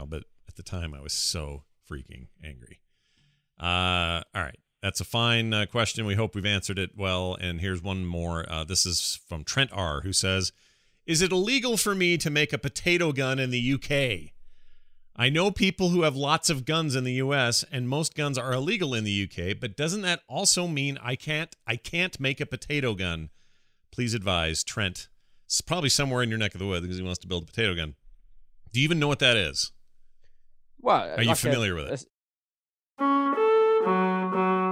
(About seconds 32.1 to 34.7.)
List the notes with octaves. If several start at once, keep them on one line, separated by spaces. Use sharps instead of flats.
C#4
A4
F#3
F#3